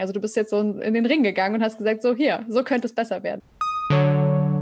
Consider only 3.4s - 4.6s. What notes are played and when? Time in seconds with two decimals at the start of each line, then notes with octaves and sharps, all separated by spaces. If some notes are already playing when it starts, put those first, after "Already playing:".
3.61 D#6
3.90 D3 F#3 C#5